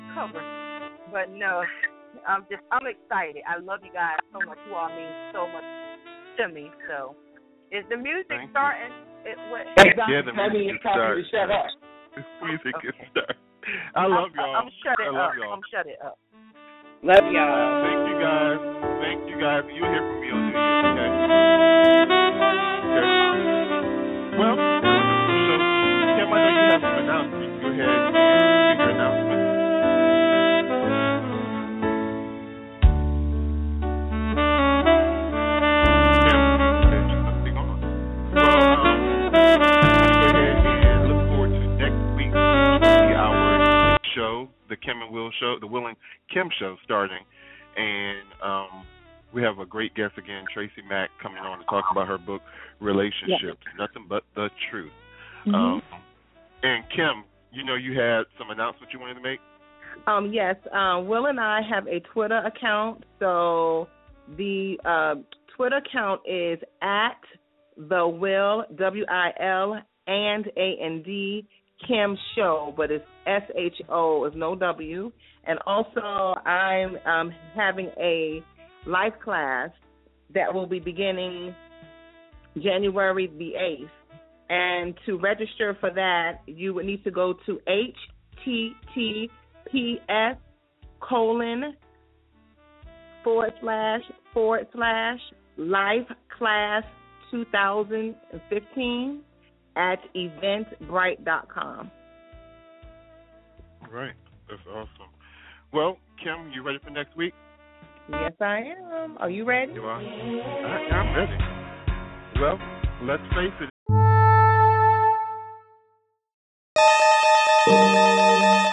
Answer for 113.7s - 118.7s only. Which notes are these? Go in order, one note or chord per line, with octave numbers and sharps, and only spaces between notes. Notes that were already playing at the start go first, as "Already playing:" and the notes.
G#2 A4
D#5 A5
G3 A#4